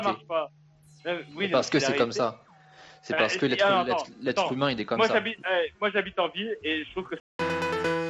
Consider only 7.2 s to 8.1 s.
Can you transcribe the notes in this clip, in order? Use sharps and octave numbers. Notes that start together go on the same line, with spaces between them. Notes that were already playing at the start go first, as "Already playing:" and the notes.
F2 E3 B4
B4
B4
A4
E3 B4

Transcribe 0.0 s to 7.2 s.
marche pas? Oui, parce que c'est comme ça. C'est euh, parce que l'être humain, il est comme moi, ça. Eh, moi, j'habite en ville et je trouve que